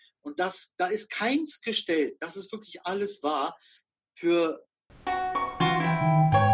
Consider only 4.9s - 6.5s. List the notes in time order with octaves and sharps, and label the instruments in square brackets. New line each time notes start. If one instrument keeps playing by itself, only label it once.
[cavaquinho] F#4
C#6
[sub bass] E3 [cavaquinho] F4 F#4
[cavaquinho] E4 G5
[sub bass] D#3
[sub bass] G#2 [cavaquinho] C#5 G5